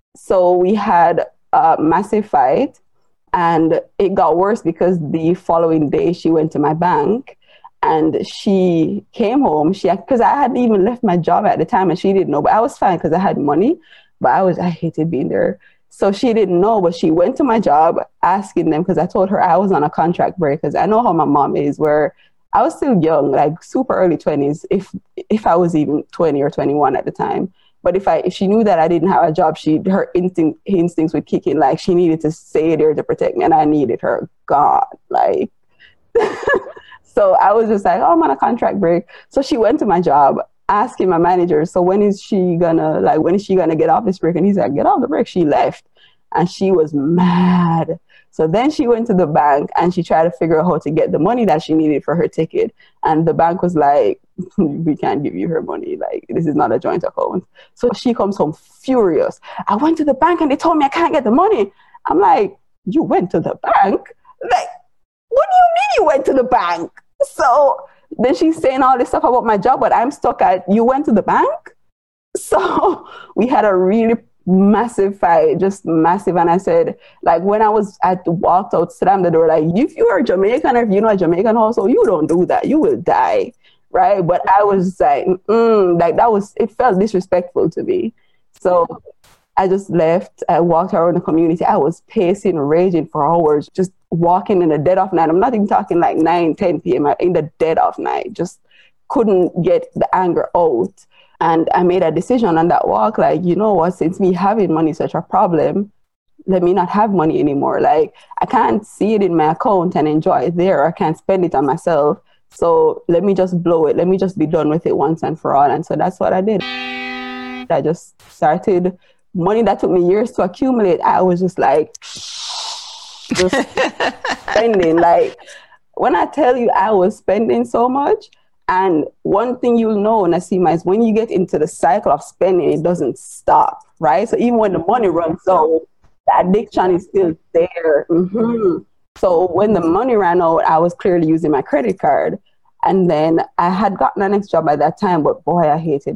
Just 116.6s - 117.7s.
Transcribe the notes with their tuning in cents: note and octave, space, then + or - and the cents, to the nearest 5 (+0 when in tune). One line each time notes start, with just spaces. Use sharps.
B3 +30 G4 +0